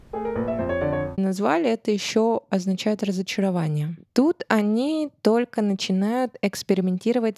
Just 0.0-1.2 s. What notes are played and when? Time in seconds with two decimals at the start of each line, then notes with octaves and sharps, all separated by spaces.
0.13 A3 G#4
0.25 A#4
0.35 A#1 B4
0.48 E5
0.59 F2 C5
0.69 C#5
0.81 D3 D5
0.93 C#5